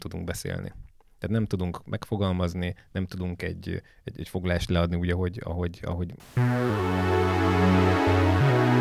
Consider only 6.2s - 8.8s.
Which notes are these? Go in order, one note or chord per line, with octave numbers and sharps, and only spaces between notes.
B2 F#4 A4
G#2
F#2 E4 G#4
C#4 E4
D#4 F#4
E4 G#4
F#2 D#4 F#4
E4 G#4
C#3
B2